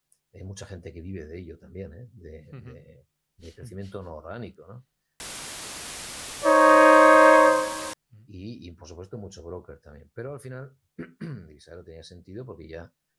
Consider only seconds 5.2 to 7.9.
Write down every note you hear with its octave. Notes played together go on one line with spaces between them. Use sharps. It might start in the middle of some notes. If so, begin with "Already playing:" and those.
D#4 C5 C#5